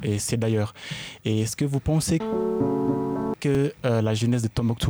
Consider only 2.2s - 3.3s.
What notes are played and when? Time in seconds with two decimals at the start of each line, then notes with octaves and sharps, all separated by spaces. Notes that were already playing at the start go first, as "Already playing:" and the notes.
Already playing: A3
2.32 F#3
2.60 C#3
2.88 C#3
3.16 A3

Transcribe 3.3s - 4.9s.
que la jeunesse de Tombouctou